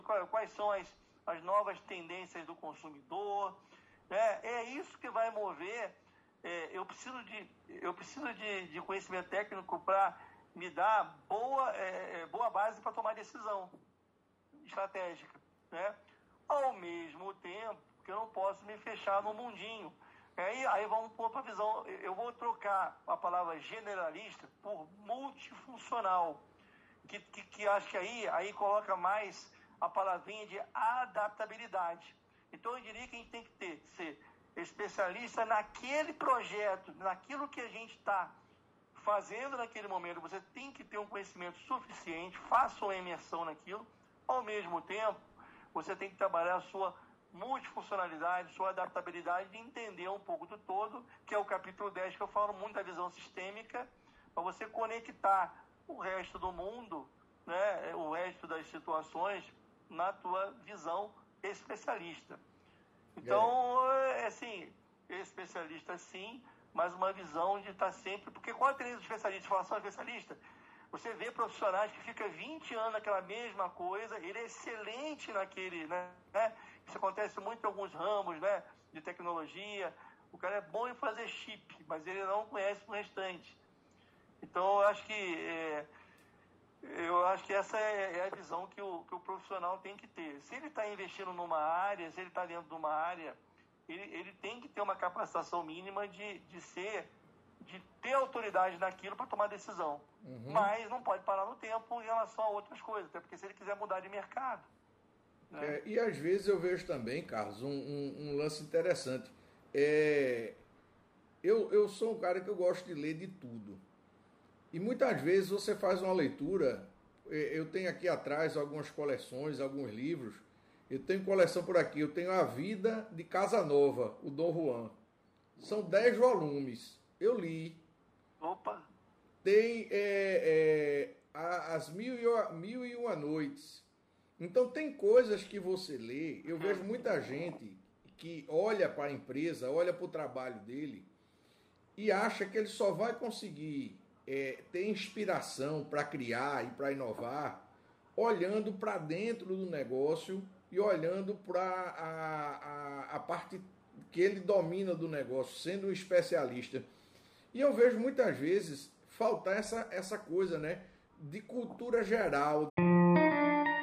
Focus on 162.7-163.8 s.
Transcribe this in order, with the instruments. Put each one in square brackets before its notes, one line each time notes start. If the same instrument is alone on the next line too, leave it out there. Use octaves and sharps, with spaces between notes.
[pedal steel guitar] F3
D#4
D4
A#5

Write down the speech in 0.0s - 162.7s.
quais são as, as novas tendências do consumidor. Né? É isso que vai mover. É, eu preciso de, eu preciso de, de conhecimento técnico para me dar boa, é, é boa base para tomar decisão estratégica. Né? Ao mesmo tempo que eu não posso me fechar no mundinho. Aí, aí vamos pôr para a visão. Eu vou trocar a palavra generalista por multifuncional, que, que, que acho que aí, aí coloca mais a palavrinha de adaptabilidade. Então eu diria que a gente tem que ter, ser especialista naquele projeto, naquilo que a gente está fazendo naquele momento. Você tem que ter um conhecimento suficiente, faça uma imersão naquilo. Ao mesmo tempo, você tem que trabalhar a sua multifuncionalidade, sua adaptabilidade de entender um pouco do todo, que é o capítulo 10 que eu falo muito da visão sistêmica, para você conectar o resto do mundo, né, o resto das situações na tua visão especialista. Então, é assim, especialista sim, mas uma visão de estar sempre. Porque qual é a tendência do especialista? Falar só especialista? Você vê profissionais que ficam 20 anos naquela mesma coisa, ele é excelente naquele, né? Isso acontece muito em alguns ramos, né? De tecnologia. O cara é bom em fazer chip, mas ele não conhece o restante. Então, eu acho que é, eu acho que essa é, é a visão que o, que o profissional tem que ter. Se ele está investindo numa área, se ele está dentro de uma área, ele, ele tem que ter uma capacitação mínima de, de ser, de ter autoridade naquilo para tomar decisão. Uhum. Mas não pode parar no tempo em relação a outras coisas, até porque se ele quiser mudar de mercado. Né? É, e às vezes eu vejo também, Carlos, um, um, um lance interessante. É, eu, eu sou um cara que eu gosto de ler de tudo. E muitas vezes você faz uma leitura. É, eu tenho aqui atrás algumas coleções, alguns livros. Eu tenho coleção por aqui. Eu tenho A Vida de Casanova, o Dom Juan. São dez volumes. Eu li. Opa! Tem é, é, As Mil e, Mil e Uma Noites. Então tem coisas que você lê. Eu vejo muita gente que olha para a empresa, olha para o trabalho dele e acha que ele só vai conseguir é, ter inspiração para criar e para inovar, olhando para dentro do negócio e olhando para a, a, a parte que ele domina do negócio, sendo um especialista. E eu vejo muitas vezes faltar essa, essa coisa, né? De cultura geral,